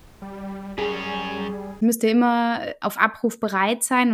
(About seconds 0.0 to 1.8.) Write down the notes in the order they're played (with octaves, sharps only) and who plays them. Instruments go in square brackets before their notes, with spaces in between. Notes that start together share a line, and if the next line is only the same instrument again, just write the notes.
[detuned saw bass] G3
[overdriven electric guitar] F#2 C#4 [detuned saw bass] G3 [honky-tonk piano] G#4